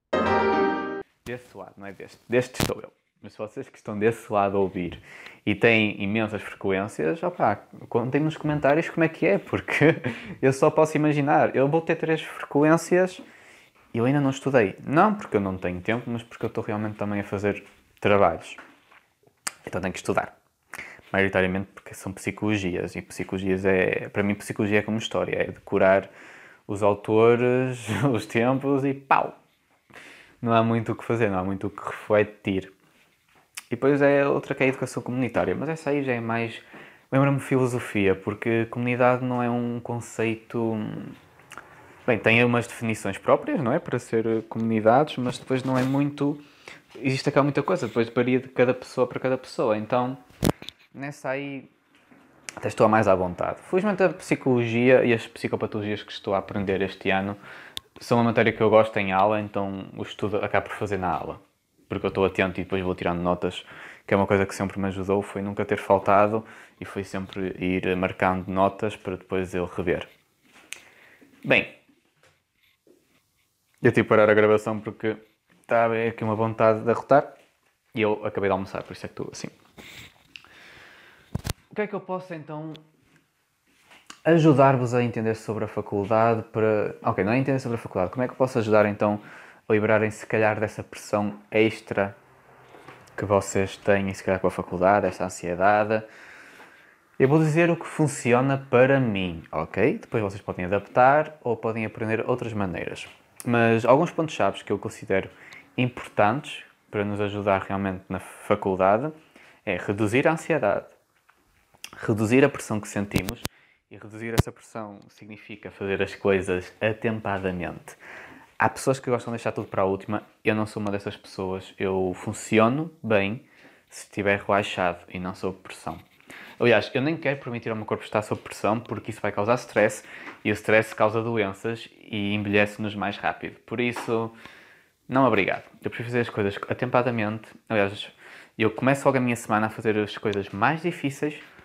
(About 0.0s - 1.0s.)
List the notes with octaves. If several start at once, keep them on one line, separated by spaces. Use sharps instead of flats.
F#2 F#3 A3 C5 D#5
G4 A#4
G4 A#4
C3 G3 D#4 G4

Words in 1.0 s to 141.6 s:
Deste lado, não é deste. Deste estou eu. Mas vocês que estão desse lado a ouvir e têm imensas frequências, opá, contem nos comentários como é que é, porque eu só posso imaginar. Eu vou ter três frequências e eu ainda não estudei. Não porque eu não tenho tempo, mas porque eu estou realmente também a fazer trabalhos. Então tenho que estudar. Maioritariamente porque são psicologias e psicologias é, para mim, psicologia é como história, é decorar os autores, os tempos e pau! Não há muito o que fazer, não há muito o que refletir. E depois é outra que é a educação comunitária, mas essa aí já é mais. Lembra-me filosofia, porque comunidade não é um conceito. Bem, tem umas definições próprias, não é? Para ser comunidades, mas depois não é muito. Existe aquela muita coisa, depois varia de cada pessoa para cada pessoa. Então, nessa aí. Até estou mais à vontade. Felizmente a psicologia e as psicopatologias que estou a aprender este ano são uma matéria que eu gosto em aula, então o estudo acabo por fazer na aula porque eu estou atento e depois vou tirando notas, que é uma coisa que sempre me ajudou, foi nunca ter faltado e foi sempre ir marcando notas para depois eu rever. Bem, eu tive que parar a gravação porque estava aqui uma vontade de arrotar e eu acabei de almoçar, por isso é que estou assim. Que é que eu posso então ajudar-vos a entender sobre a faculdade para. Ok, não é entender sobre a faculdade, como é que eu posso ajudar então liberarem se calhar dessa pressão extra que vocês têm, se calhar com a faculdade, esta ansiedade. Eu vou dizer o que funciona para mim, ok? Depois vocês podem adaptar ou podem aprender outras maneiras. Mas alguns pontos-chave que eu considero importantes para nos ajudar realmente na faculdade é reduzir a ansiedade, reduzir a pressão que sentimos e reduzir essa pressão significa fazer as coisas atempadamente. Há pessoas que gostam de deixar tudo para a última. Eu não sou uma dessas pessoas. Eu funciono bem se estiver relaxado e não sob pressão. Aliás, eu nem quero permitir ao meu corpo estar sob pressão porque isso vai causar stress e o stress causa doenças e envelhece-nos mais rápido. Por isso, não obrigado. Eu prefiro fazer as coisas atempadamente. Aliás, eu começo logo a minha semana a fazer as coisas mais difíceis